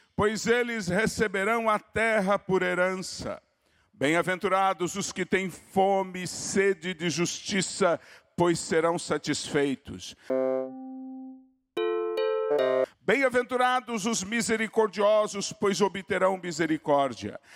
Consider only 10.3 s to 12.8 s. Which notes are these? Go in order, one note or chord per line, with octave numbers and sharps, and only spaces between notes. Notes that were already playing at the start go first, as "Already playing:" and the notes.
Already playing: C3 C4
F4 A4
A4 C5
D3
C3 C5 D#5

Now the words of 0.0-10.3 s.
pois eles receberão a terra por herança. Bem-aventurados os que têm fome e sede de justiça, pois serão satisfeitos.